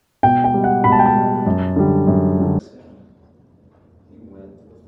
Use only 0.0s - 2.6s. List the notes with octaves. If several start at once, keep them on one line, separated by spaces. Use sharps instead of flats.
B2 G5
G5
G3
F#5
B2 B5
A5
G5
A5
G3
F#2
D3 G3
F#2
D3 G3